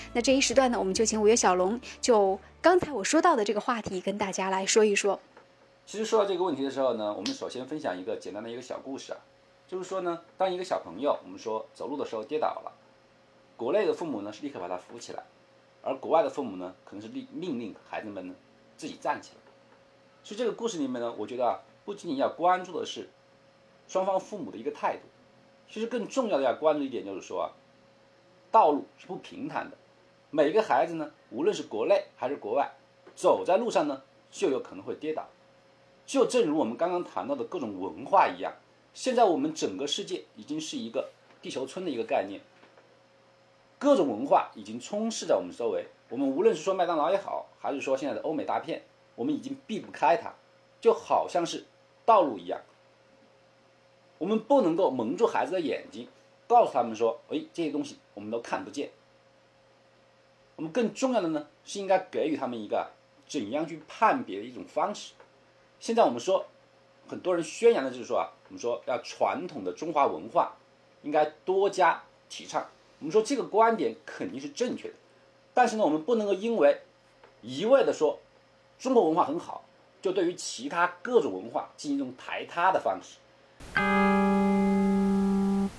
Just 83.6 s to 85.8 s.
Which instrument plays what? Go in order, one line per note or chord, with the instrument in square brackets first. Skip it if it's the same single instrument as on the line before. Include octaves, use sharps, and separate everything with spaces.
[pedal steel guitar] G3 G#4 G6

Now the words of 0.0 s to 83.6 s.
那这一时段呢，我们就请五月小龙就刚才我说到的这个话题跟大家来说一说。其实说到这个问题的时候呢，我们首先分享一个简单的一个小故事啊，就是说呢，当一个小朋友我们说走路的时候跌倒了，国内的父母呢是立刻把他扶起来，而国外的父母呢可能是令命令孩子们呢自己站起来。所以这个故事里面呢，我觉得啊，不仅仅要关注的是双方父母的一个态度，其实更重要的要关注一点就是说啊，道路是不平坦的，每个孩子呢，无论是国内还是国外，走在路上呢就有可能会跌倒。就正如我们刚刚谈到的各种文化一样，现在我们整个世界已经是一个地球村的一个概念，各种文化已经充斥在我们周围。我们无论是说麦当劳也好，还是说现在的欧美大片，我们已经避不开它，就好像是道路一样。我们不能够蒙住孩子的眼睛，告诉他们说：“哎，这些东西我们都看不见。”我们更重要的呢，是应该给予他们一个怎样去判别的一种方式。现在我们说，很多人宣扬的就是说啊，我们说要传统的中华文化应该多加提倡。我们说这个观点肯定是正确的，但是呢，我们不能够因为一味的说中国文化很好，就对于其他各种文化进行一种排他的方式。